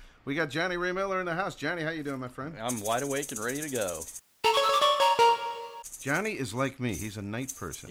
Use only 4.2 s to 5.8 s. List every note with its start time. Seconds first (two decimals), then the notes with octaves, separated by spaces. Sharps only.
4.44 A4 A#5
4.53 C#6
4.57 C#5
4.63 E6
4.69 C#5 D6
4.81 D5 C#6
5.00 C#5 A#5
5.19 A#4 A#5